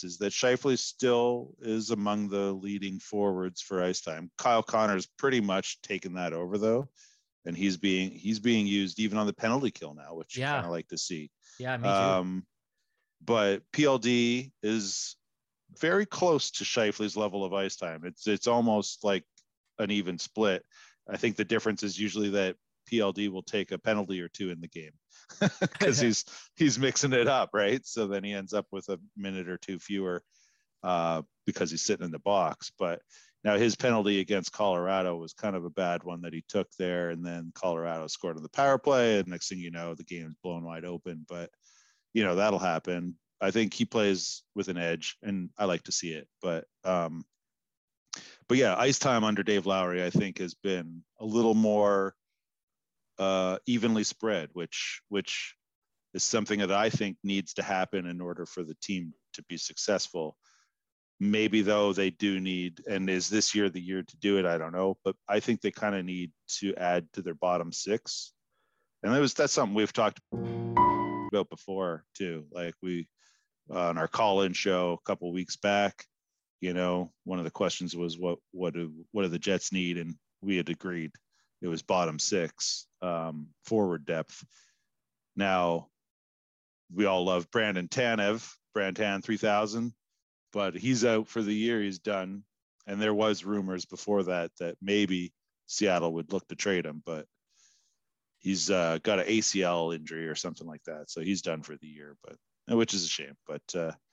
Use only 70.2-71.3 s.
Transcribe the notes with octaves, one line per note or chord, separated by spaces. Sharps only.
A#2 F#3 A#3
G#3 D4 F4 B5